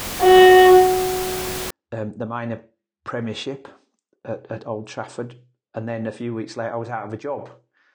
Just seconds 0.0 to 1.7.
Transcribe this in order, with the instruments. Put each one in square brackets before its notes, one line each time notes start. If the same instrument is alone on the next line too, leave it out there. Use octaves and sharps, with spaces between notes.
[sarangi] F#4